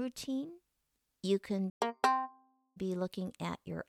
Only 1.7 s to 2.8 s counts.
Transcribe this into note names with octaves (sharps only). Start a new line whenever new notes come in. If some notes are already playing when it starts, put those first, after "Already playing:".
A#3
C4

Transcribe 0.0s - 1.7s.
routine, you can